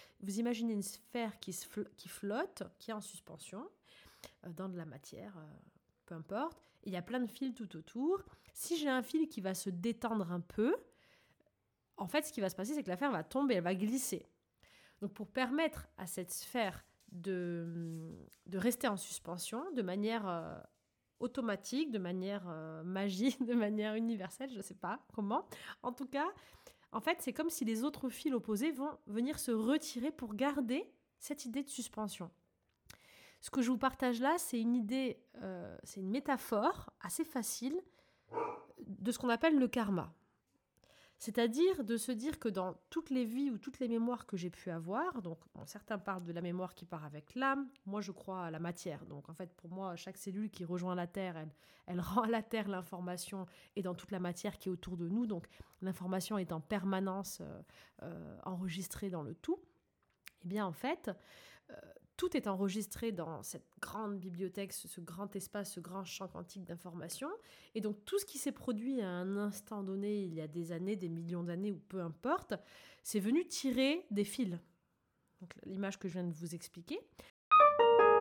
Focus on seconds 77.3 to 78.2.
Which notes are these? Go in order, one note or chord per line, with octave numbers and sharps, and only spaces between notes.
D#6
D5 D6
A#4 A#5
G#4 G#5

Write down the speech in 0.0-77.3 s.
Vous imaginez une sphère qui, qui flotte, qui est en suspension, euh, dans de la matière, euh, peu importe. Il y a plein de fils tout autour. Si j'ai un fil qui va se détendre un peu, en fait, ce qui va se passer, c'est que l'affaire va tomber, elle va glisser. Donc, pour permettre à cette sphère de, de rester en suspension de manière euh, automatique, de manière euh, magique, de manière universelle, je ne sais pas comment. En tout cas, en fait, c'est comme si les autres fils opposés vont venir se retirer pour garder cette idée de suspension. Ce que je vous partage là, c'est une idée, euh, c'est une métaphore assez facile de ce qu'on appelle le karma. C'est-à-dire de se dire que dans toutes les vies ou toutes les mémoires que j'ai pu avoir, donc certains parlent de la mémoire qui part avec l'âme, moi je crois à la matière. Donc en fait pour moi chaque cellule qui rejoint la Terre, elle, rend à la Terre l'information et dans toute la matière qui est autour de nous. Donc l'information est en permanence euh, euh, enregistrée dans le tout. Eh bien en fait, tout est enregistré dans cette grande bibliothèque, ce, grand espace, ce grand champ quantique d'informations. Et donc tout ce qui s'est produit à un instant donné, il y a des années, des millions d'années ou peu importe, c'est venu tirer des fils. Donc l'image que je viens de vous expliquer.